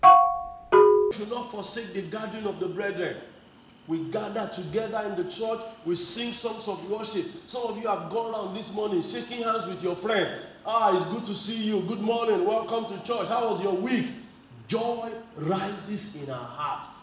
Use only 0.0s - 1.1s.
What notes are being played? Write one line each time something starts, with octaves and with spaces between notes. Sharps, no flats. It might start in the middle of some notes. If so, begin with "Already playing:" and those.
F5 F#5 C#6
F#4 G#4 B5